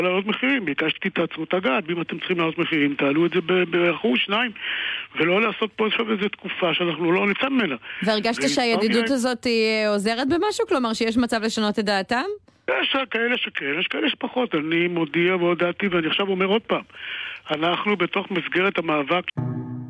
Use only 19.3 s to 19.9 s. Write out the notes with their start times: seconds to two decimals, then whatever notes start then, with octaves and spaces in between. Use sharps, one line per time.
19.37 B2 D#3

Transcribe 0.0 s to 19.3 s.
להעלות מחירים, ביקשתי תעצרו את הגת, ואם אתם צריכים להעלות מחירים, תעלו את זה באחוז, שניים, ולא לעשות פה עכשיו איזו תקופה שאנחנו לא נצא ממנה. והרגשת שהידידות מספר הזאת אה, עוזרת במשהו? כלומר שיש מצב לשנות את דעתם? יש כאלה שכן, יש כאלה שפחות. אני מודיע והודעתי, ואני עכשיו אומר עוד פעם, אנחנו בתוך מסגרת המאבק